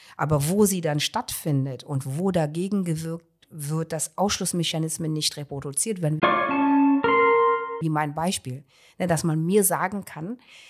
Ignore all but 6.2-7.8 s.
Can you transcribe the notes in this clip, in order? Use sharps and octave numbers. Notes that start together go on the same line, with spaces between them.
F4 C#5 D5 C#6
C#4 A5
A#4 C6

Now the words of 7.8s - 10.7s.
wie mein Beispiel. Ne, dass man mir sagen kann,